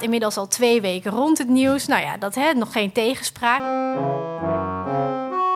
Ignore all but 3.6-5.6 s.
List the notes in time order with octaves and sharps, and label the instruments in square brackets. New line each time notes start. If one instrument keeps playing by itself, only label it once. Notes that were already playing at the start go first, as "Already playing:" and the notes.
Already playing: [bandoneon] C4
[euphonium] C#3 [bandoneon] E3
[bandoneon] F#2 [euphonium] E3
[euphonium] C#3 [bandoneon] C4
[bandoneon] F#4